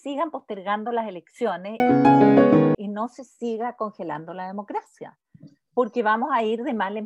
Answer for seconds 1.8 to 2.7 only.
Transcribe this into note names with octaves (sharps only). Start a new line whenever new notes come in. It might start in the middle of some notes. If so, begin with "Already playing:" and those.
Already playing: B3 F#5
C#3
C#3 G#5
G#3
B3 C#5
D#3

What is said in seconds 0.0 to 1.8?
sigan postergando las elecciones